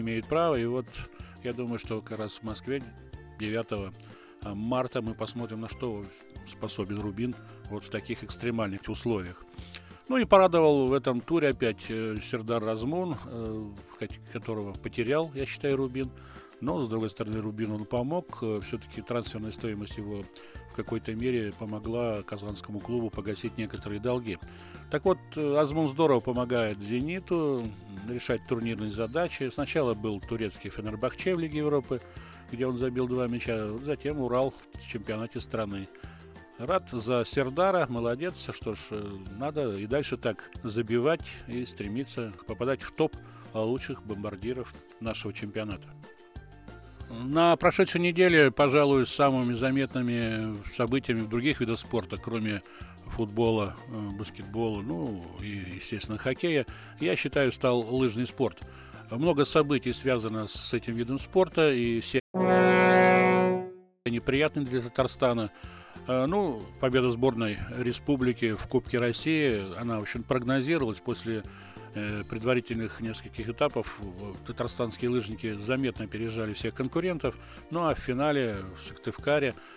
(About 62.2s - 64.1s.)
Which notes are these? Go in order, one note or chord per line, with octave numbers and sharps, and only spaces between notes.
G#2 B2 F#3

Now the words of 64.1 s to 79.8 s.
они приятны для Татарстана– ну, победа сборной республики в Кубке России, она, в общем, прогнозировалась после э, предварительных нескольких этапов. Татарстанские лыжники заметно опережали всех конкурентов. Ну а в финале в Сыктывкаре